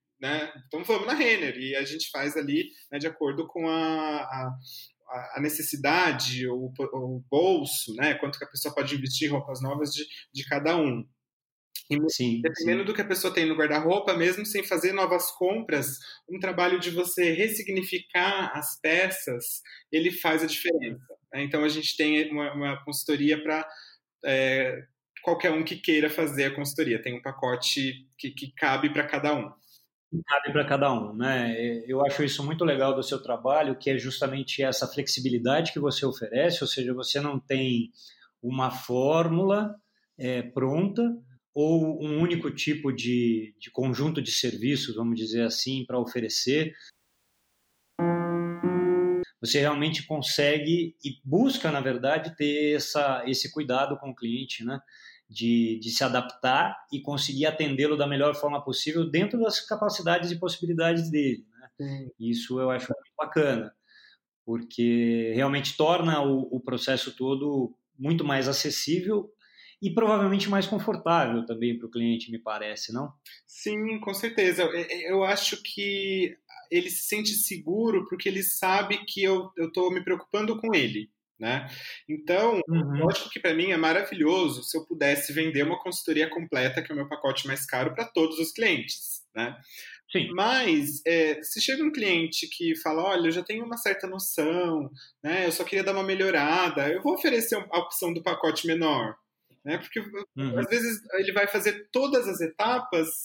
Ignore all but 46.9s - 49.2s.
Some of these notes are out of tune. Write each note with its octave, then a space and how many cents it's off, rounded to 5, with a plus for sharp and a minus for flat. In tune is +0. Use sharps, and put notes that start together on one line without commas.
F3 -30
F3 +45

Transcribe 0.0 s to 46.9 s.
né? Então vamos na Renner. E a gente faz ali, né, de acordo com a, a a necessidade, o, o bolso, né? Quanto que a pessoa pode investir em roupas novas de, de cada um. Sim, dependendo sim. do que a pessoa tem no guarda-roupa, mesmo sem fazer novas compras, um trabalho de você ressignificar as peças, ele faz a diferença. Né? Então a gente tem uma, uma consultoria para é, qualquer um que queira fazer a consultoria. Tem um pacote que, que cabe para cada um. Cabe para cada um, né? Eu acho isso muito legal do seu trabalho, que é justamente essa flexibilidade que você oferece, ou seja, você não tem uma fórmula é, pronta, ou um único tipo de, de conjunto de serviços, vamos dizer assim, para oferecer,